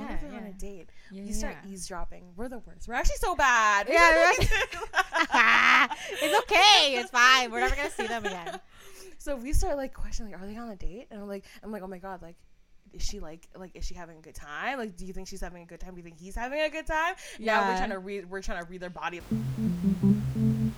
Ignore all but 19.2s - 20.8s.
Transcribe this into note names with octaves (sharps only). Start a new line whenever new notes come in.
C3 A3
C#2
A3
F3
C#2 G3
C3 G3
G#3
C#2
C3 A3
C2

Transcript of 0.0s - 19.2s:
wonder if Yeah, they're on a date. Yeah, You start yeah. eavesdropping. We're the worst. We're actually so bad. We Yeah, it's okay. It's fine. We're never gonna see them again. So we start like questioning, like, are they on a date? And I'm like, I'm like, oh my god, like, is she like like is she having a good time? Like, do you think she's having a good time? Do you think he's having a good time? Yeah, we're trying to read. We're trying to read their body